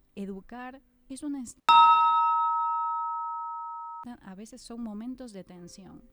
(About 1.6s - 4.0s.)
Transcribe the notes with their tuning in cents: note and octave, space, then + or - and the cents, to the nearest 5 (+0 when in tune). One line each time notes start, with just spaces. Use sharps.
A#5 +0 E6 -40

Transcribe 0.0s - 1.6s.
educar es una